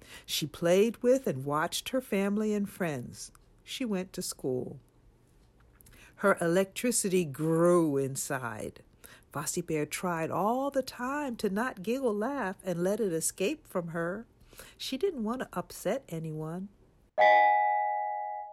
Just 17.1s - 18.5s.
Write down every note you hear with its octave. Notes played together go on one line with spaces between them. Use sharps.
D#5 F#5 G#5 B6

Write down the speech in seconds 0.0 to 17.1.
She played with and watched her family and friends. She went to school. Her electricity grew inside. Fossie Bear tried all the time to not giggle laugh and let it escape from her. She didn't want to upset anyone.